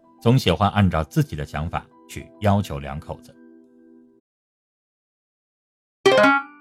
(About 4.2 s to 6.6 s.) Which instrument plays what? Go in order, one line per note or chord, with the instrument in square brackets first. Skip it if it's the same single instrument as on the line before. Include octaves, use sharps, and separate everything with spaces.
[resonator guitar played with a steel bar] G4
C5
G#3
C#4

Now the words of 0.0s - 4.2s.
总喜欢按照自己的想法去要求两口子。